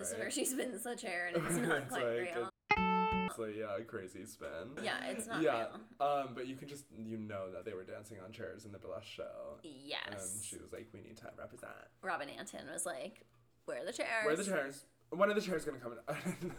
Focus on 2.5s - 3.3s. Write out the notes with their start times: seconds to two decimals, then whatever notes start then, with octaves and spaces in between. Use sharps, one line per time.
2.71 G#4
2.77 F#3 A4
3.12 F#3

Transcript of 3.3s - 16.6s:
it's like yeah, a crazy spin. yeah, it's not yeah, real. um, but you can just you know that they were dancing on chairs in the burlesque show, Yes. and she was like, "We need to represent." Robin Antin was like, Where are the chairs? Where are the chairs? One of the chairs gonna come in?